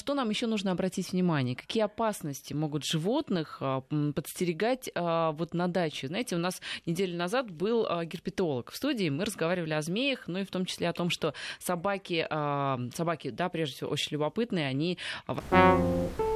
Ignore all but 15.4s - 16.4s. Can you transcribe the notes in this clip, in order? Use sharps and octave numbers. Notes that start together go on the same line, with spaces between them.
F#2 F3 F#3 C4
A4